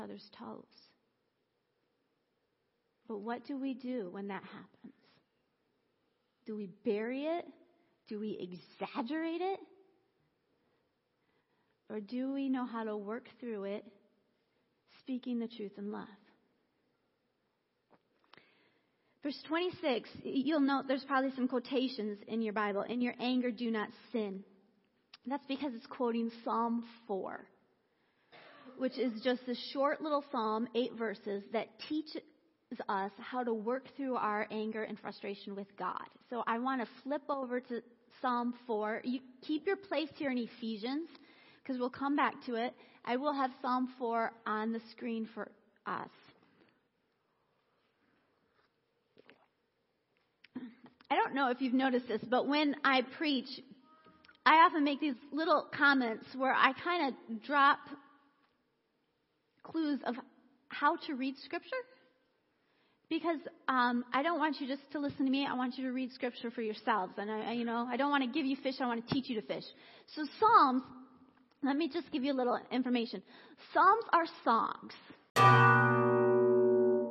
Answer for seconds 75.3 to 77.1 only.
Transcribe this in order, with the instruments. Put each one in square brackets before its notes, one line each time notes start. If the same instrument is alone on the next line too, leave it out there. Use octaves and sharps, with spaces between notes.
[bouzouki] B2 A#3 D4 G5